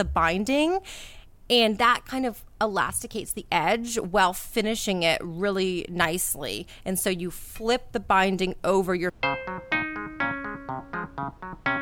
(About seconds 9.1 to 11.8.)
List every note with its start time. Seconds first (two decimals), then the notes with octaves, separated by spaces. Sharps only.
9.23 C#3 C5
9.47 F#3
9.72 A#2 D#4
9.96 G#3
10.20 A#2 C#4
10.44 G#3
10.69 C3
10.93 F3 G#3
11.18 C#3
11.42 F#3
11.66 C3 C#4